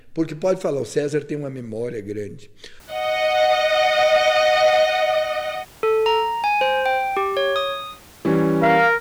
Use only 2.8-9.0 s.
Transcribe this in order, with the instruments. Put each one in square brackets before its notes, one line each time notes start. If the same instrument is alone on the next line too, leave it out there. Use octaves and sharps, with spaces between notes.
[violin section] D#5 F#5
[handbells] A4
A#5
G#5
C5
G5
G4
C#5
D#6
[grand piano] E3 G3 C#4
[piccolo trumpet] A#4 [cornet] F5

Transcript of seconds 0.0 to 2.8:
Porque pode falar, o César tem uma memória grande.